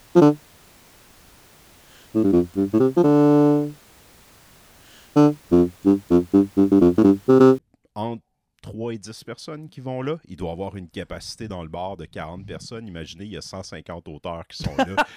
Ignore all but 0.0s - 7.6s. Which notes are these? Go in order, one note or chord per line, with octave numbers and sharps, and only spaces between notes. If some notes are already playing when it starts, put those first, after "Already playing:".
F3
D3
A2
G2
F2
G2
A2
C3
F3
D3
D3
F2
G2
F2
G2
G2
G2
F2
A2
G2
C3
C3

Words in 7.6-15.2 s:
entre 3 et 10 personnes qui vont là, il doit avoir une capacité dans le bar de 40 personnes. Imaginez, il y a 150 auteurs qui sont là,